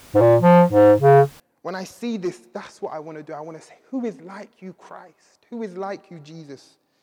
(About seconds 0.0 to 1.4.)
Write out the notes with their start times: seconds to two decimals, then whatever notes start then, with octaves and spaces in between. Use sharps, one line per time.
0.15 G#2
0.21 A#2
0.42 F3
0.72 G#2
1.01 C#3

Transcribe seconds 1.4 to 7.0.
When I see this, that's what I want to do. I want to say, Who is like you, Christ? Who is like you, Jesus?